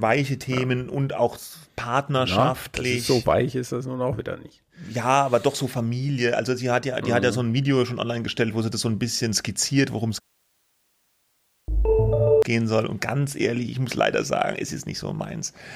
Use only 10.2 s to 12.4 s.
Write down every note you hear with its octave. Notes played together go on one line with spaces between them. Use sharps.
G#1
A4
A2
D5
A4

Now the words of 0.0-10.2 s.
Weiche Themen ja. und auch partnerschaftlich. Ja, so weich ist das nun auch wieder nicht. Ja, aber doch so Familie. Also sie hat ja, die mhm. hat ja mhm. so ein Video schon online gestellt, wo sie das so ein bisschen skizziert, worum es